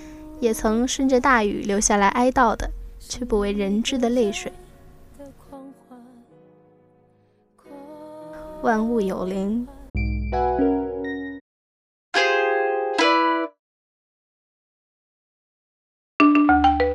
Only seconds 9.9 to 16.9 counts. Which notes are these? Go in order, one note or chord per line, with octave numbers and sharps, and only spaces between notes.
B1 G#2 D7
F#4 B4 E5 F#5 G#5
C#4 A#4
A#6
F4 G4 G#4 C5
E4 B4 D5
D4
D4
D2
G5
B4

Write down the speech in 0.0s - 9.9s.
也曾顺着大雨流下来哀悼的，却不为人知的泪水。万物有灵，